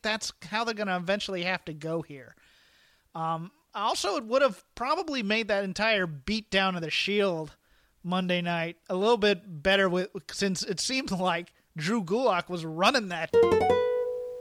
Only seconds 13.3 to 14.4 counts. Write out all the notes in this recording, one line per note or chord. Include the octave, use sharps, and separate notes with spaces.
A#4
F4
A4
F#5
B4